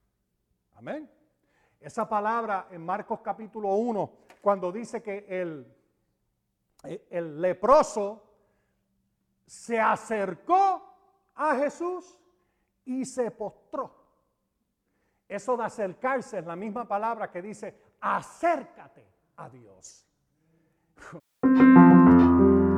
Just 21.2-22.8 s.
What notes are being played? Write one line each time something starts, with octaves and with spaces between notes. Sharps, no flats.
C4
C4
F3
F3
F2
F2
G3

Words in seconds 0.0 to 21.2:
Amén. Esa palabra en Marcos capítulo 1, cuando dice que el, el leproso se acercó a Jesús y se postró. Eso de acercarse es la misma palabra que dice, acércate a Dios.